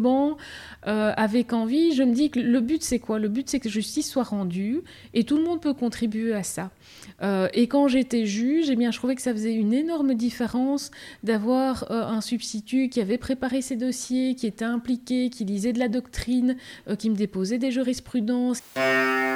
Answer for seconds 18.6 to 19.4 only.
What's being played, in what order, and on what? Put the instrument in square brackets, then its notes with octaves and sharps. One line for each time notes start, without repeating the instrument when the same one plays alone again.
[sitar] C3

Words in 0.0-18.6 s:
banc euh, avec envie. Je me dis que le but c'est quoi? Le but c'est que justice soit rendue et tout le monde peut contribuer à ça. Euh, et quand j'étais juge, eh bien, je trouvais que ça faisait une énorme différence d'avoir euh, un substitut qui avait préparé ses dossiers, qui était impliqué, qui lisait de la doctrine, qui me déposait des jurisprudences,